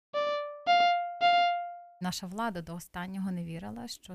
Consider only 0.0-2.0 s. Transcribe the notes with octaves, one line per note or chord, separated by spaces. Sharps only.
D5
F5
F5